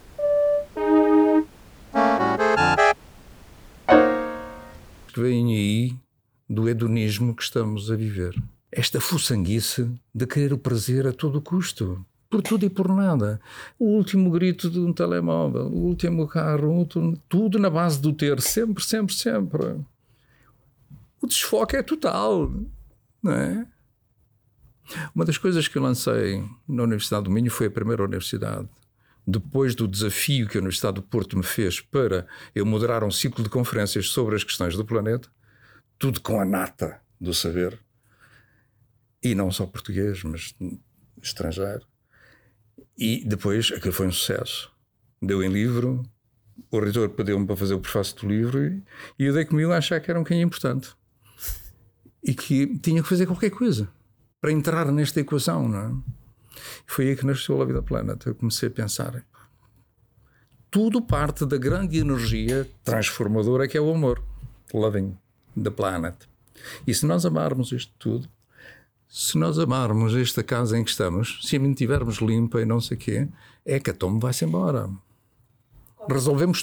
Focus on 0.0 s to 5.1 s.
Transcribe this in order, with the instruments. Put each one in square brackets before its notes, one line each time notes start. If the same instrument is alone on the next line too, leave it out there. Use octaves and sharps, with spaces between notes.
[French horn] D5
[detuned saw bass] D#4 [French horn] G#4
[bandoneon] A3 A#3 C#4
A2 G3 C#4 F#4
A3 G#4 A4 C5
F2 D3 G#5 A5 F6
G#4 D5 E5 G5 G#5
[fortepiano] A#3 D#4 C5 C#5 D#5 F#5